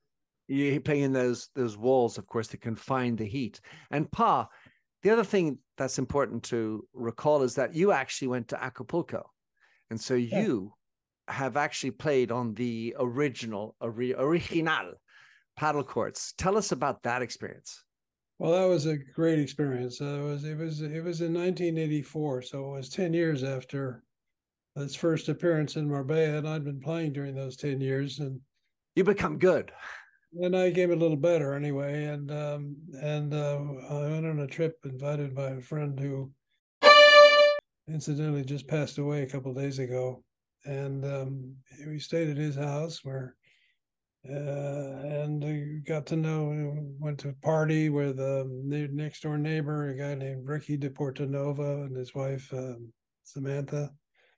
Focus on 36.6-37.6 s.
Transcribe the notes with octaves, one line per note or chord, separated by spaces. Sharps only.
D5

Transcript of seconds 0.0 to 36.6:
You're playing those those walls, of course, to confine the heat. And Pa, the other thing that's important to recall is that you actually went to Acapulco, and so yeah. you have actually played on the original original padel courts. Tell us about that experience. Well, that was a great experience. Uh, it was it was it was in 1984, so it was 10 years after its first appearance in Marbella, and I'd been playing during those 10 years. And you become good. And I came a little better anyway. And um, and uh, I went on a trip invited by a friend who,